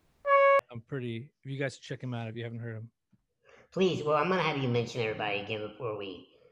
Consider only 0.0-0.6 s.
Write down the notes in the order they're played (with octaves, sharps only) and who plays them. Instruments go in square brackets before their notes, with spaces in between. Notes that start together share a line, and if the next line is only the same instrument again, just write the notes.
[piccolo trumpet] C#5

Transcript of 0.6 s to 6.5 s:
I'm pretty. If you guys check him out, if you haven't heard him. Please, well, I'm gonna have you mention everybody again before we